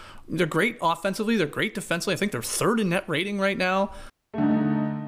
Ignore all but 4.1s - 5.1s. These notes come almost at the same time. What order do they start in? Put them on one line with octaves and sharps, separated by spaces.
A3 D3 D#4